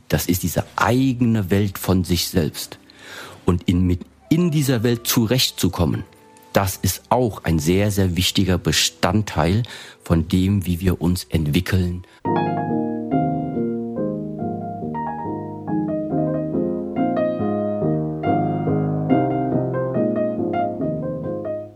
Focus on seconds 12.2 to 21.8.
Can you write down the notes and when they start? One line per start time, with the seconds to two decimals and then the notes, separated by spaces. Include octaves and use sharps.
12.25 G#1 G#2 F3 A#3 F4 A#5
12.36 G#5
12.46 F5
12.57 G#5
12.68 A#2 A#3 D#4
13.11 F1 D#2 D#3 C4 F5
13.53 A#2 A#3 F4
13.96 D#2 D#3 G#3 C5
14.38 A#1 G#2 D#3 A#3 F4 F5
14.61 F5
14.82 D#2 D#3 A#3 D#4
14.94 A#5
15.07 G#5
15.18 A#5
15.24 G#2 D#3 A#3 F4
15.67 F2 D#3 G#3 D#4 G#5
15.88 D#5
16.10 D#2 D#3 C4 D#4 F5
16.18 D#5
16.27 C5
16.34 D#5
16.52 F2 F3 G#3 C4
16.96 A#2 F3 C4 D#4 F5
17.17 D#5
17.39 G#2 G#3 F4
17.81 D#2 D#3 A#3
18.23 G#1 G#2 F3 F5
18.67 G#1 G#2 G#3
19.09 C2 C3 D#3 C4 F5
19.30 F5
19.52 C2 C3 F3 D#5
19.74 C5
19.94 A#2 G#3 C4 D#4 D#5
20.16 D#5
20.38 A#1 G#2 F3 C4
20.53 F5
20.59 D#5
20.80 F1 D#2 D#3 D#5
21.02 C5
21.23 G#2 G#3 F4 C5
21.45 D#5